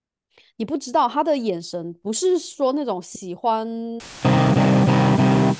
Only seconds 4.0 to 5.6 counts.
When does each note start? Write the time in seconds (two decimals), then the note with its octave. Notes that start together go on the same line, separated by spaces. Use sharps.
4.25 C3 D#3 G3
4.56 C3 D#3 G3
4.87 C3 D#3 G3
5.18 C3 D#3 G3